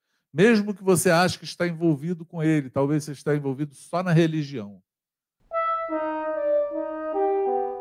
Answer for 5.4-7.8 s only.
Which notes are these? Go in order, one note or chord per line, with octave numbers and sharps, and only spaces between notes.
E5
D#4
D5
D#4
G4
B3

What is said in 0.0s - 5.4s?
Mesmo que você ache que está envolvido com Ele, talvez você está envolvido só na religião.